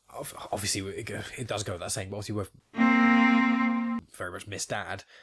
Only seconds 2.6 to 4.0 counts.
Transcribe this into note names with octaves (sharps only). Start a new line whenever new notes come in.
A#3 C4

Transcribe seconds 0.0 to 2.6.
Obviously, it does go without saying, but obviously, we